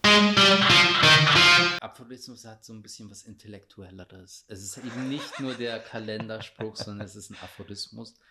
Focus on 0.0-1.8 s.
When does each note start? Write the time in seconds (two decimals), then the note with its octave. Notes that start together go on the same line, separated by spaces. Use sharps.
0.05 G#3
0.37 G3
0.70 F3
1.03 D#3
1.36 F3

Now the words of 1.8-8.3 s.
Aphorismus hat so ein bisschen was Intellektuelleres. Es ist eben nicht nur der Kalenderspruch, sondern es ist ein Aphorismus.